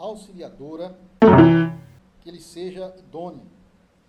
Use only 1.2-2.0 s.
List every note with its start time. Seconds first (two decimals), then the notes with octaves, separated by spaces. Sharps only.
1.22 A3
1.27 F#2
1.33 C3
1.38 E3